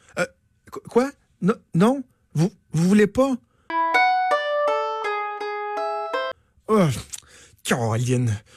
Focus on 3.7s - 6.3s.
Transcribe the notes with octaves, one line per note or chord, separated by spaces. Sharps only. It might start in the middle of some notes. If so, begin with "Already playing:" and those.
Already playing: E4
F#5
D5
A4
G#4
G#4
E5
C5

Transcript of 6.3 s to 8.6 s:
Oh, Caroline.